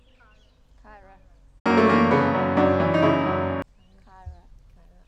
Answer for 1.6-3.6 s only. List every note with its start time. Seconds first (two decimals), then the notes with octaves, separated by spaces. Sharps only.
1.66 F#2 A#3
1.77 A3
1.88 E3 A#3
2.11 C#3 B3
2.34 F#2
2.57 F#2 D4
2.80 E3
2.94 D#4
3.02 C#3 E4
3.25 F#2